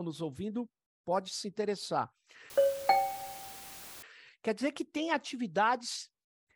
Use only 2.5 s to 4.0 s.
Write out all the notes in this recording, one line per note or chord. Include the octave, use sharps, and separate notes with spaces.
C#5
G5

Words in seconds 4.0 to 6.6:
Quer dizer que tem atividades